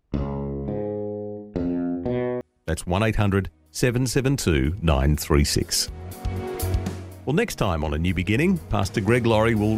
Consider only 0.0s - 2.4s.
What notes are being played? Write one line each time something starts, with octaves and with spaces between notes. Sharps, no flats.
C#2
G#2
F2
B2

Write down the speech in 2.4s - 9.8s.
That's 1 800 772 936. Well, next time on A New Beginning, Pastor Greg Laurie will